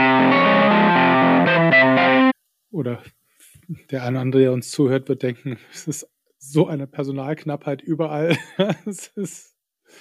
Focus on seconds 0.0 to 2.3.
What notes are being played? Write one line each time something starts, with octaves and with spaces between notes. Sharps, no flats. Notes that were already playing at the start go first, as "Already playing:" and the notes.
Already playing: C3
F2
C#5
G#3
F3
C3
F2
E3 C5
C3 E5
C4 F5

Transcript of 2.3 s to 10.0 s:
Oder der eine oder andere, der uns zuhört, wird denken, es ist so eine Personalknappheit überall. es ist,